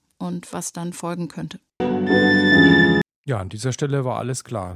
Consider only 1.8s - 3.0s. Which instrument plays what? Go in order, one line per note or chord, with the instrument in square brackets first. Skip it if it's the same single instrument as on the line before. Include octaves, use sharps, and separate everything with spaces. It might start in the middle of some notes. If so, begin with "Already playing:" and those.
Already playing: [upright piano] G2 D3 F#3 B3
[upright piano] G2 D3 F#3 B3 [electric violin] A6
[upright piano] E2 C#3 F3 G#3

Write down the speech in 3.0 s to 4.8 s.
Ja, an dieser Stelle war alles klar.